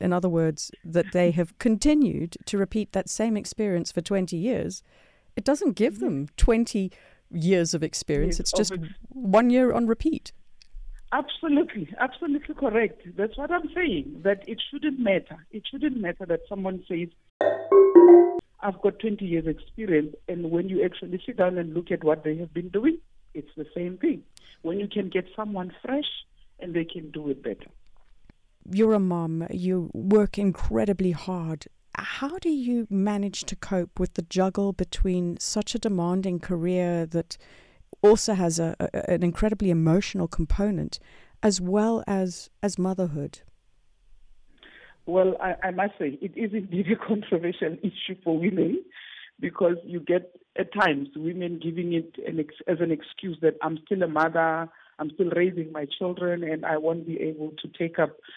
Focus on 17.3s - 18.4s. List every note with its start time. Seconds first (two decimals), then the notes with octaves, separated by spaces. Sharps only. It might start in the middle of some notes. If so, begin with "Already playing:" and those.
17.41 E5
17.72 G4
17.95 F4
18.08 F5